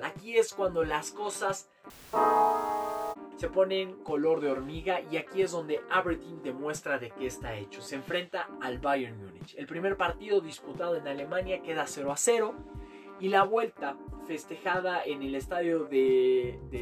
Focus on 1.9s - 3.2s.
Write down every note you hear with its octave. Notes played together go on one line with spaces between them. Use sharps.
A3 B3 D#4 G#4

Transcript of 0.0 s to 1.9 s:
Aquí es cuando las cosas